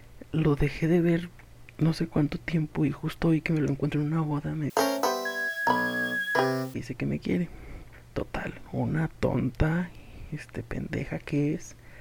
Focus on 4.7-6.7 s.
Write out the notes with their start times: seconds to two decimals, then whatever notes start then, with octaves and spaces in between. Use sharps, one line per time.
4.77 A3 C#4 A#4 C5 C#5
5.03 G3 B3 C5 E5
5.25 G#6
5.67 B1 A#5 B5
6.35 C3 G4 B4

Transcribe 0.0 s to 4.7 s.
lo dejé de ver no sé cuánto tiempo y justo hoy que me lo encuentro en una boda me